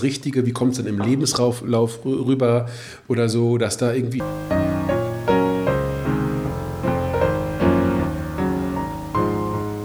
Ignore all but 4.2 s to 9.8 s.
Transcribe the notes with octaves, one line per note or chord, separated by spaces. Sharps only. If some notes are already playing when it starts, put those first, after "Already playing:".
Already playing: G#1 C5
F#2 D#3 D#5
A#2 C#5
F#3 C#4 A#4
C#2 C5
C3 D#3 G#3
F1
F2 C3 F3 C4
A#4
G#1 C5
F#2 F3 A#3 C#4
D#2
C#3 F#3
G#1 A#5
G#2 F3 G#3 C6
G#2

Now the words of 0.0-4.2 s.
Richtige? Wie kommt es dann im Lebenslauf rüber oder so, dass da irgendwie